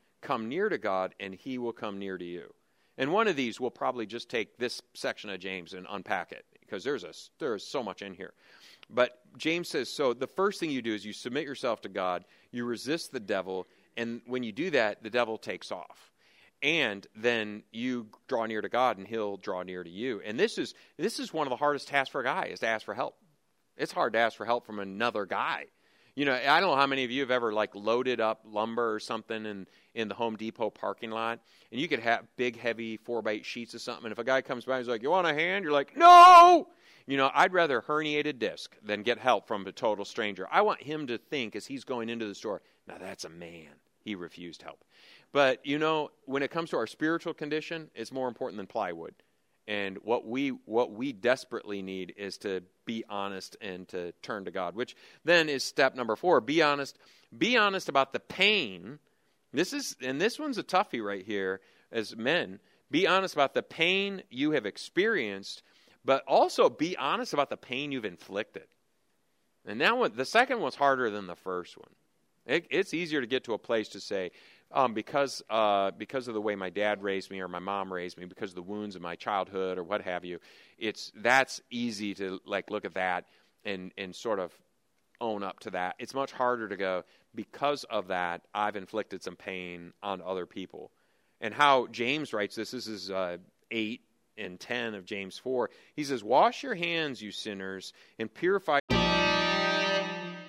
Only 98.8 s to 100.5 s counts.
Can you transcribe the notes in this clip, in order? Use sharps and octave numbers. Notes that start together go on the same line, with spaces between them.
A#1 F3 D#4 G4 D5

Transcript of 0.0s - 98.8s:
Come near to God, and he will come near to you. And one of these we'll probably just take this section of James and unpack it because there's a there's so much in here. But James says so the first thing you do is you submit yourself to God, you resist the devil, and when you do that, the devil takes off. And then you draw near to God and he'll draw near to you. And this is this is one of the hardest tasks for a guy is to ask for help. It's hard to ask for help from another guy. You know, I don't know how many of you have ever like loaded up lumber or something in, in the Home Depot parking lot, and you could have big, heavy four by eight sheets of something. And if a guy comes by and he's like, "You want a hand?" You're like, "No." You know, I'd rather herniated disc than get help from a total stranger. I want him to think as he's going into the store, now that's a man. He refused help. But you know, when it comes to our spiritual condition, it's more important than plywood. And what we what we desperately need is to be honest and to turn to God, which then is step number 4. Be honest. Be honest about the pain. This is and this one's a toughie right here as men. Be honest about the pain you have experienced, but also be honest about the pain you've inflicted. And now the second one's harder than the first one. It, it's easier to get to a place to say, um, because uh, because of the way my dad raised me or my mom raised me, because of the wounds of my childhood or what have you, it's that's easy to like look at that and and sort of own up to that. It's much harder to go because of that I've inflicted some pain on other people. And how James writes this, this is uh, eight and 10 of James 4, he says, Wash your hands, you sinners, and purify